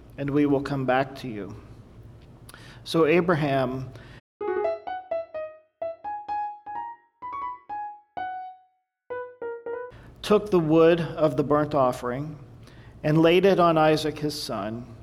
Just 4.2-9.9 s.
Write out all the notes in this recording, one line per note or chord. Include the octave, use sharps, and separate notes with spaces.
G#4
F#4
G#4
E5
F#5
E5
D#5
E5
G#5
G#5
G#5
A#5
B5
C#6
B5
G#5
F#5
B4
A#4
A#4
B4